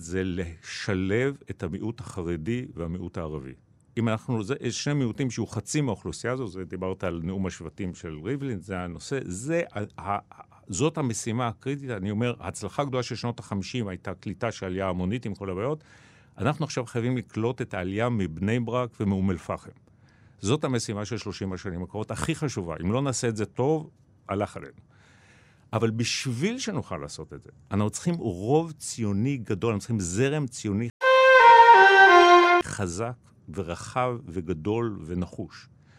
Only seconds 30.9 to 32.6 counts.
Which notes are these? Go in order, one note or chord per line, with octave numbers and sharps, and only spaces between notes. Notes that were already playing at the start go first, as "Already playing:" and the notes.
C5
A#4
G4
F4